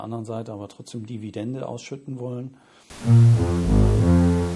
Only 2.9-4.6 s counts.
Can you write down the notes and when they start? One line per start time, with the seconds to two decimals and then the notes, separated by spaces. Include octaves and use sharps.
3.03 A#2
3.34 F2
3.67 G#1
4.01 F2